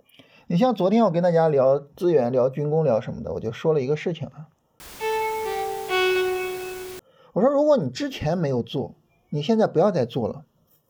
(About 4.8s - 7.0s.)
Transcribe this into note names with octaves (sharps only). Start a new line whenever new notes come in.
A4
G4
F#4